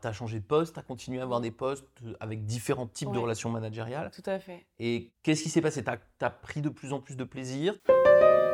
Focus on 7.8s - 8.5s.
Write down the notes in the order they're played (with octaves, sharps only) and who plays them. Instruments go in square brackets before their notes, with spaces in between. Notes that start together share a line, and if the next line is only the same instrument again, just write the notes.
[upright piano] C5
D5
D#5